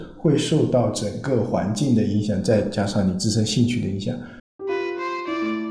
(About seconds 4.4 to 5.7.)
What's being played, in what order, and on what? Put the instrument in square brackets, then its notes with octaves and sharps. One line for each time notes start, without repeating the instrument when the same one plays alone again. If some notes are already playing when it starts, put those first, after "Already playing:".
[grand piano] G4
[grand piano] F4 [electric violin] B4
[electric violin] C5
[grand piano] E4 [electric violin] D5
[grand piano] A3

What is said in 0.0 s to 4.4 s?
会受到整个环境的影响，再加上你自身兴趣的影响，